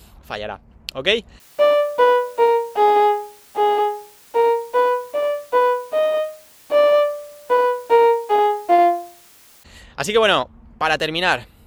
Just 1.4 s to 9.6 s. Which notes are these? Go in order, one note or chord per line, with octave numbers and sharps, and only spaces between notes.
D5
B4
A#4
G#4
G#4
A#4
B4
D5
B4
D#5
D5
B4
A#4
G#4
F4